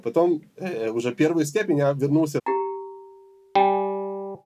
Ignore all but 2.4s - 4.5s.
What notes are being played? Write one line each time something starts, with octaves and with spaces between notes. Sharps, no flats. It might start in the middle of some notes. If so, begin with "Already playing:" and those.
G4 A#5
G3 G5 G#5